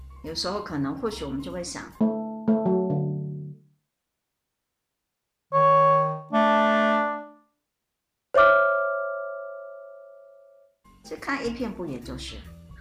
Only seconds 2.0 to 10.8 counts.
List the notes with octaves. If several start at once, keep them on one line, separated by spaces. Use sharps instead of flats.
A3
A3
F#3
D3
D#3 C#5
A3 D4
C5 C#5 E5 D6 F6